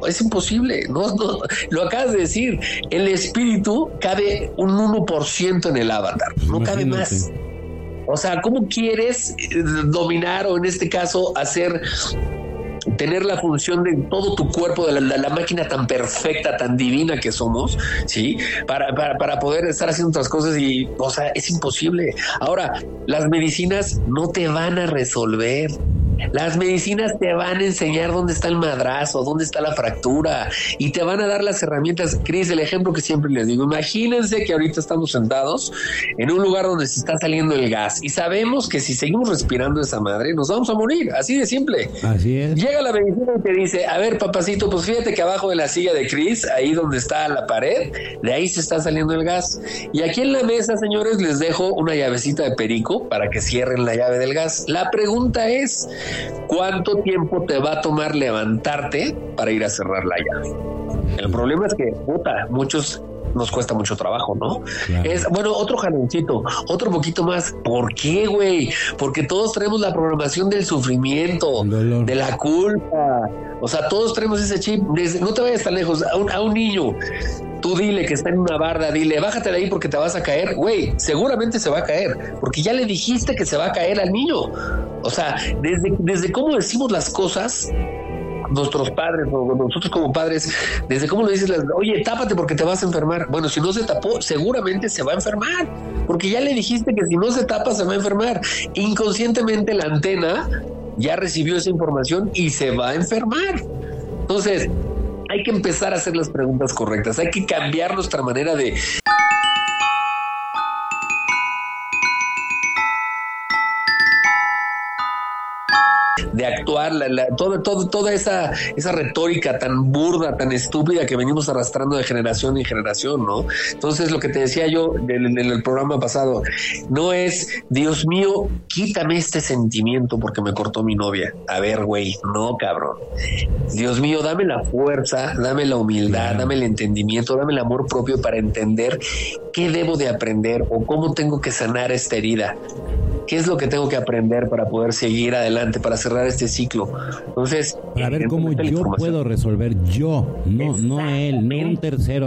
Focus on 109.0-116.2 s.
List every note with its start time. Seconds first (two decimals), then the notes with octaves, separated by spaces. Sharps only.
109.06 G#5 D#6 F#6 A6
109.19 C#7
109.31 E7
109.43 F#7
109.56 E7
109.68 E7
109.80 G#5 C#6 E6 D#7
110.54 A5 D#6 F#6
110.91 E7
111.02 E7
111.10 D#7
111.28 B5 F#6 C#7
111.93 D#7
112.02 B5 F#6 C#7
112.21 C#7
112.37 E7
112.50 D#7
112.63 C#7
112.76 A5 E6 B6
113.50 A5 E6 B6
113.88 A6
114.00 A6
114.06 B6
114.12 A6
114.24 G#5 B5 E6 C#7
114.99 B5 D#6 F#6
115.69 G#6
115.72 G#5 C#6 E6 A6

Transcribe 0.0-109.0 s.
Es imposible, no, lo acabas de decir. El espíritu cabe un 1% en el avatar, no cabe más. O sea, ¿cómo quieres eh, dominar o en este caso hacer tener la función de todo tu cuerpo, de la, máquina tan perfecta, tan divina que somos, ¿sí? Para, para, para, poder estar haciendo otras cosas y, o sea, es imposible. Ahora, las medicinas no te van a resolver. Las medicinas te van a enseñar dónde está el madrazo, dónde está la fractura y te van a dar las herramientas. Cris, el ejemplo que siempre les digo, imagínense que ahorita estamos sentados en un lugar donde se está saliendo el gas y sabemos que si seguimos respirando esa madre nos vamos a morir, así de simple. Así es. Llega la medicina y te dice, a ver, papacito, pues fíjate que abajo de la silla de Cris, ahí donde está la pared, de ahí se está saliendo el gas. Y aquí en la mesa, señores, les dejo una llavecita de perico para que cierren la llave del gas. La pregunta es, ¿Cuánto tiempo te va a tomar levantarte para ir a cerrar la llave? El problema es que, puta, muchos nos cuesta mucho trabajo, ¿no? Es bueno, otro jaloncito, otro poquito más. ¿Por qué, güey? Porque todos tenemos la programación del sufrimiento, de la culpa. O sea, todos tenemos ese chip. no te vayas tan lejos. A un, a un niño Tú dile que está en una barda, dile, bájate de ahí porque te vas a caer. Güey, seguramente se va a caer, porque ya le dijiste que se va a caer al niño. O sea, desde, desde cómo decimos las cosas, nuestros padres o nosotros como padres, desde cómo le dices, oye, tápate porque te vas a enfermar. Bueno, si no se tapó, seguramente se va a enfermar, porque ya le dijiste que si no se tapa se va a enfermar. Inconscientemente la antena ya recibió esa información y se va a enfermar. Entonces, hay que empezar a hacer las preguntas correctas, hay que cambiar nuestra manera de,